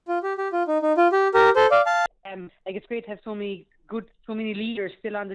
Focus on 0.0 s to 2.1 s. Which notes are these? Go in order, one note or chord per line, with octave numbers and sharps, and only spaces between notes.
F4
G4
G4
F4
D#4
D#4
F4
G4
G4 A#4
A4 C5
D5 F5
F5 A5